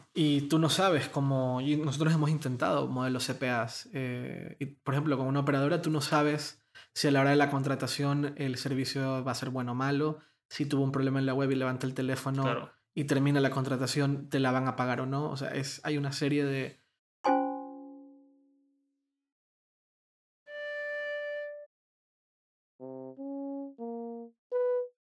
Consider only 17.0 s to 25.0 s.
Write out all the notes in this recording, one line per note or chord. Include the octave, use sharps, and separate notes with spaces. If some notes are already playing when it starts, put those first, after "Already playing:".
C#4 F4 C5 G#5 C6
D5
C3
C#4
A#3
B4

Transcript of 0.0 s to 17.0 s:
Y tú no sabes cómo. nosotros hemos intentado modelos CPAs. eh, y, por ejemplo, con una operadora, tú no sabes si a la hora de la contratación el servicio va a ser bueno o malo. Si tuvo un problema en la web y levanta el teléfono Claro. y termina la contratación, te la van a pagar o no. O sea, es, hay una serie de,